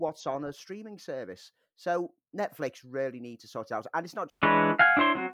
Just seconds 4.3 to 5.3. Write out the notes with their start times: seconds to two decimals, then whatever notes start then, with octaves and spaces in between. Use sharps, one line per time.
4.43 E3 G#3 D4 B4 C#5
4.79 F5 F#5 G#5
4.97 D4 E4 C5 C#5 C6
5.15 F#3 C4 F#4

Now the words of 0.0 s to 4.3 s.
what's on a streaming service. So Netflix really need to sort it out, and it's not